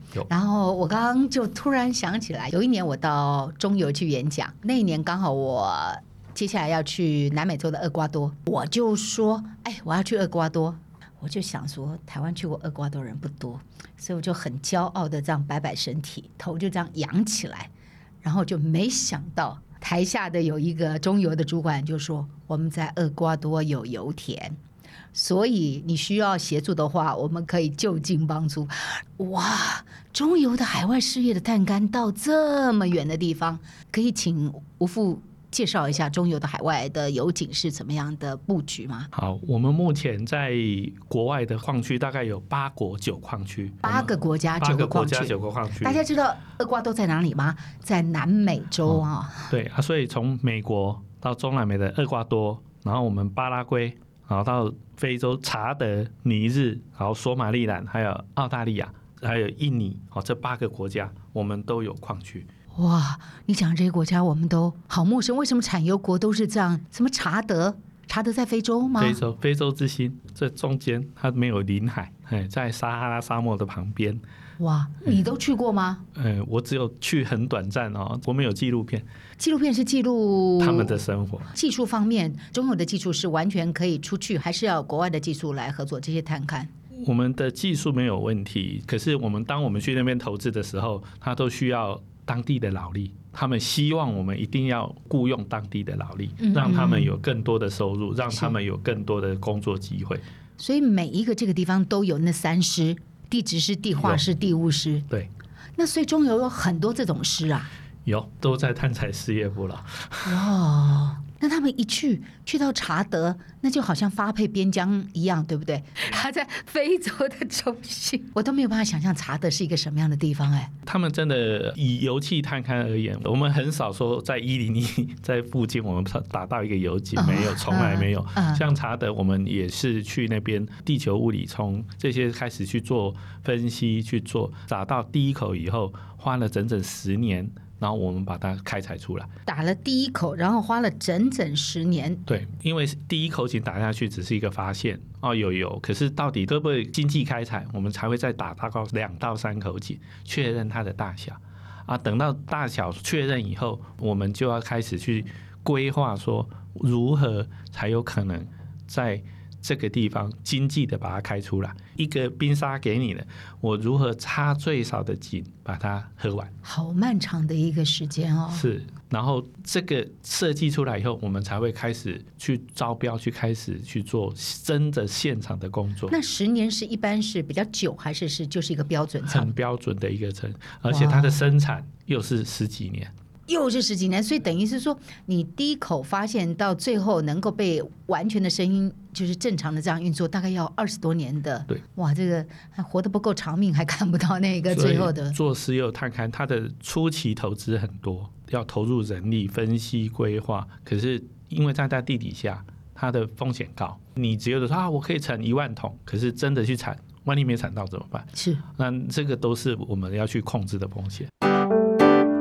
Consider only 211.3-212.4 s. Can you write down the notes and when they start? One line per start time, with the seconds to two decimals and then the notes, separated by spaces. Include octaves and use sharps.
211.42 D3 G3 B3 G4
211.70 A3
211.99 D3 B3 D4 G4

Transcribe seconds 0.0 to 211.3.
有。然后我刚刚就突然想起来，有一年我到中油去演讲，那一年刚好我接下来要去南美洲的厄瓜多，我就说，哎，我要去厄瓜多，我就想说，台湾去过厄瓜多人不多，所以我就很骄傲的这样摆摆身体，头就这样仰起来，然后就没想到台下的有一个中油的主管就说，我们在厄瓜多有油田。所以你需要协助的话，我们可以就近帮助。哇，中油的海外事业的探勘到这么远的地方，可以请吴副介绍一下中油的海外的油井是怎么样的布局吗？好，我们目前在国外的矿区大概有八国九矿区，八个国家九个国家九个矿区。大家知道厄瓜多在哪里吗？在南美洲啊。对啊，所以从美国到中南美的厄瓜多，然后我们巴拉圭。然后到非洲查德、尼日，然后索马利兰，还有澳大利亚，还有印尼，哦，这八个国家我们都有矿区。哇，你讲这些国家我们都好陌生，为什么产油国都是这样？什么查德？查德在非洲吗？非洲，非洲之心，这中间它没有临海，哎，在撒哈拉沙漠的旁边。哇，你都去过吗？嗯，我只有去很短暂哦。我们有纪录片，纪录片是记录他们的生活。技术方面，中国的技术是完全可以出去，还是要国外的技术来合作这些探勘？我们的技术没有问题，可是我们当我们去那边投资的时候，他都需要当地的劳力。他们希望我们一定要雇佣当地的劳力，让他们有更多的收入，让他们有更多的工作机会。所以每一个这个地方都有那三师。地质师、地化师、地物师，对，那所以中油有很多这种师啊，有都在探采事业部了。哇。那他们一去去到查德，那就好像发配边疆一样，对不对？他在非洲的中心， 我都没有办法想象查德是一个什么样的地方哎。他们真的以油气探勘而言，我们很少说在一零一在附近我们打到一个油井，没有，从来没有。像查德，我们也是去那边地球物理从这些开始去做分析，去做打到第一口以后，花了整整十年。然后我们把它开采出来，打了第一口，然后花了整整十年。对，因为第一口井打下去只是一个发现哦，有有，可是到底可不可以经济开采，我们才会再打大概两到三口井，确认它的大小啊。等到大小确认以后，我们就要开始去规划说如何才有可能在。这个地方经济的把它开出来，一个冰沙给你了，我如何插最少的井把它喝完？好漫长的一个时间哦。是，然后这个设计出来以后，我们才会开始去招标，去开始去做真的现场的工作。那十年是一般是比较久，还是是就是一个标准？很标准的一个层，而且它的生产又是十几年。又是十几年，所以等于是说，你第一口发现到最后能够被完全的声音就是正常的这样运作，大概要二十多年的。对，哇，这个还活得不够长命，还看不到那个最后的。做石油探勘，它的初期投资很多，要投入人力分析规划。可是因为站在地底下，它的风险高，你只有的说啊，我可以产一万桶，可是真的去产。万一没产到怎么办？是，那这个都是我们要去控制的风险。